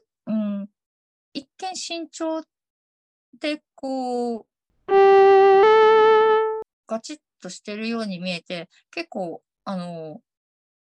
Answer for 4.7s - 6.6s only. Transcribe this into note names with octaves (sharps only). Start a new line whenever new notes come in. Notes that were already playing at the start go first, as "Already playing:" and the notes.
G4
A4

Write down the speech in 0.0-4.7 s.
うん、一見慎重で、こう、